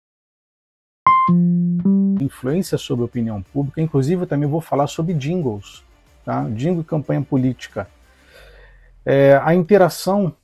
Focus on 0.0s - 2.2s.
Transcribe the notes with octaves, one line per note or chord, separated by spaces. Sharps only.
C6
F3
G3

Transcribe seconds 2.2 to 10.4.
influência sobre a opinião pública, inclusive eu também vou falar sobre jingles, tá? jingle e campanha política. É, a interação